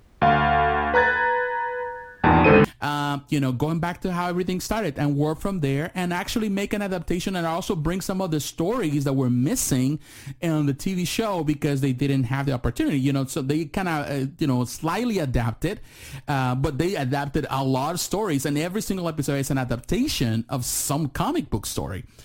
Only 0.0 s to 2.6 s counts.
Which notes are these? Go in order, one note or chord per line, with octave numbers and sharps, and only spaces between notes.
D2 F5
B4 A#5 F#6 G#6 A6
E2 G2 A#2 D#3 A5
G#1 C#2 D3 A4 C5 D#7